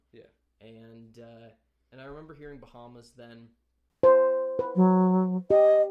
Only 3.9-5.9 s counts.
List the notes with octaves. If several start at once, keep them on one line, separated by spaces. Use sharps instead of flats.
C5
B4
F#3
G4 D#5